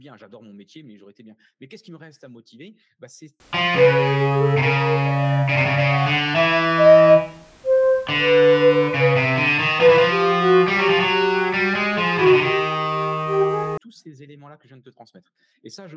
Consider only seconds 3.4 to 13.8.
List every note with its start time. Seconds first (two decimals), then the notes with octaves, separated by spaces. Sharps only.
3.54 F3
3.76 C#3 B4
3.98 G#4
4.19 G#4
4.40 A4
4.57 C3
4.62 C#3 A#4
5.05 D5
5.48 C#3 D5
5.57 C3
5.66 C#3
5.78 C#3
5.92 F#5
6.06 D3
6.35 E3 E5
6.79 D#5
7.65 C5
8.08 D3 B4
8.94 C#3
9.16 C3
9.37 D3
9.60 D#3
9.80 F3 B4
9.89 E3
9.98 F3
10.10 G4
10.39 F#4
10.67 G3 G4
10.78 F#3
10.90 F3
11.00 F#3
11.10 G4
11.54 G3 F#4
11.75 G#3 G4
11.97 F3 G#4
12.18 E3 F#4
12.26 D#3
12.34 D3
12.40 D#3 G4
12.83 G4
13.26 G4
13.49 G#4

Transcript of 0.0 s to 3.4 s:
bien, j'adore mon métier, mais j'aurais été bien. Mais qu'est-ce qui me reste à motiver? Bah, C'est